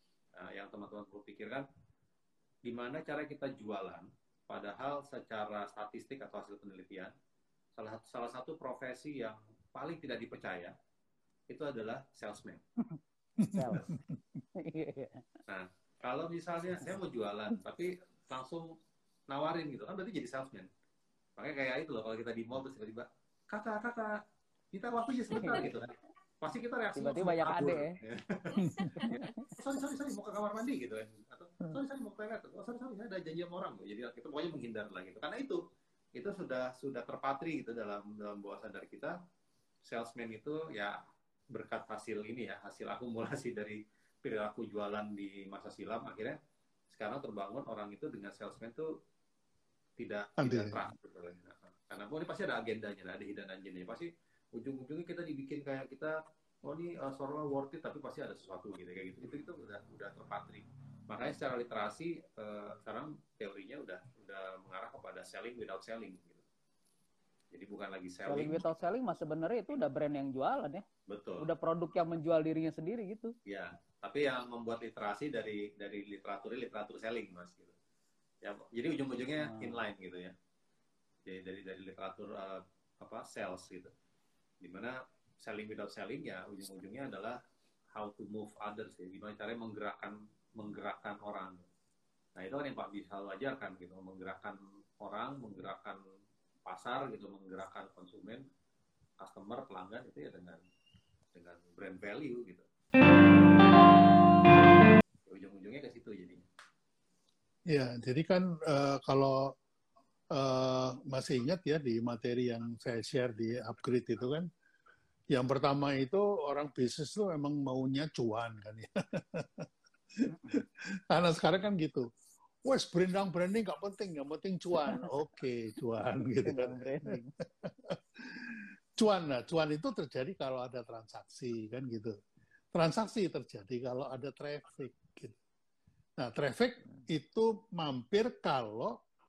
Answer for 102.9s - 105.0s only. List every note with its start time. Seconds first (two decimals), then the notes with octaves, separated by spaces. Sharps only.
102.94 C4
103.01 G2 D3 F3 D4
103.59 G4
103.73 F4
104.44 G2 D3 F3 F4
104.63 F4
104.81 A3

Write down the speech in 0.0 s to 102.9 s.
Nah, yang teman-teman perlu pikirkan gimana cara kita jualan padahal secara statistik atau hasil penelitian salah satu salah satu profesi yang paling tidak dipercaya itu adalah salesman. Sales. Nah, kalau misalnya saya mau jualan tapi langsung nawarin gitu kan berarti jadi salesman. Makanya kayak itu loh kalau kita di mall terus tiba-tiba kakak kakak kita waktunya sebentar gitu kan pasti kita reaksi Tiba-tiba banyak ade ya. sorry sorry sorry mau ke kamar mandi gitu kan atau sorry sorry mau ke toilet. Oh sorry sorry saya ada janji sama orang jadi kita pokoknya menghindar lah gitu. Karena itu itu sudah sudah terpatri gitu dalam dalam bawah sadar kita. Salesman itu ya berkat hasil ini ya hasil akumulasi dari perilaku jualan di masa silam akhirnya sekarang terbangun orang itu dengan salesman tuh tidak Ambil. tidak terang gitu lah. karena pun ini pasti ada agendanya ada hidden agendanya. Pasti ujung-ujungnya kita dibikin kayak kita oh ini uh, seolah worth it tapi pasti ada sesuatu gitu kayak gitu. Itu itu udah udah terpatri. Makanya secara literasi eh, sekarang teorinya udah udah mengarah kepada selling without selling gitu. Jadi bukan lagi Selling selling. without selling mas sebenarnya itu udah brand yang jualan ya. betul. Udah produk yang menjual dirinya sendiri gitu. ya tapi yang membuat literasi dari dari literatur literatur selling mas gitu. Ya jadi ujung-ujungnya Hmm. inline gitu ya. Jadi dari dari literatur eh, apa sales gitu di mana selling without selling ya ujung-ujungnya adalah how to move others ya. Gimana caranya menggerakkan menggerakkan orang. Nah itu kan yang Pak bisa ajarkan gitu. Menggerakkan orang menggerakkan pasar gitu menggerakkan konsumen customer pelanggan itu ya dengan dengan brand value gitu.